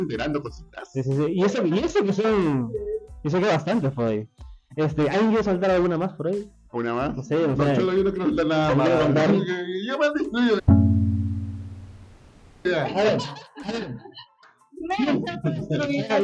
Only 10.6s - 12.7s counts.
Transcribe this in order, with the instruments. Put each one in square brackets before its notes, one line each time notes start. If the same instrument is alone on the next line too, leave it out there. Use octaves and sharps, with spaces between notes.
[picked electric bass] F#2 A2 A3 C#4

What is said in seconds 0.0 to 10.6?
enterando cositas. Sí, sí, sí. Y eso, y eso que son. Y eso que bastante por ahí. Este, ¿alguien quiere soltar alguna más por ahí? ¿Una más? No sé, no No, sé. yo no quiero nada más. Yo me destruyo